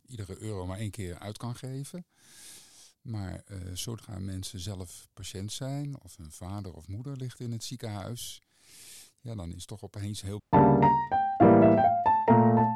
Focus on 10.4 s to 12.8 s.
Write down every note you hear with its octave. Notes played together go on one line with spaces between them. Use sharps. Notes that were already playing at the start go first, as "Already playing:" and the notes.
D2 C#3 G3 A#3 A5
A#5
G5
A2 E3 G3 A#3 F5
E5
G5
F5
A5
A#2 A3 A#5
A5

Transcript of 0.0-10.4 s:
iedere euro maar één keer uit kan geven. Maar uh, zodra mensen zelf patiënt zijn, of hun vader of moeder ligt in het ziekenhuis, ja, dan is het toch opeens heel